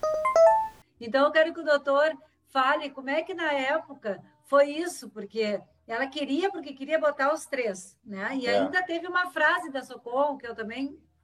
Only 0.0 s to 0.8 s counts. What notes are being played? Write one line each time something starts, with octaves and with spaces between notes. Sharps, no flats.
D#5
D#5
C6
E5
A5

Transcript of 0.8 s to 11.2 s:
Então eu quero que o doutor fale como é que na época foi isso, porque ela queria, porque queria botar os três, né? E é. ainda teve uma frase da Socorro, que eu também